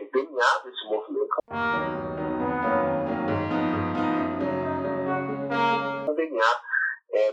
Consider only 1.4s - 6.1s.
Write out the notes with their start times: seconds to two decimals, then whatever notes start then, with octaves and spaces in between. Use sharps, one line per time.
1.51 D#2 A#3
1.73 D#3 F#3 B3 D#4
1.95 D#2
2.17 D#3 F#3 B3 D#4
2.40 F2 B3
2.62 D#3 F#3 A#3 C#4
2.83 F2
3.06 D#3 F#3 A#3 C#4
3.28 G#2
3.51 F3 B3 D#4
3.73 G#2
3.95 F3 B3 D#4
4.17 F#2
4.39 C#3 F#3 C#4
4.61 F#2 D#4
4.84 C#3 F#3 C#4
5.06 C#3 F#4
5.28 G#3 C#4
5.50 C#3 A#3
5.72 G#3 C#4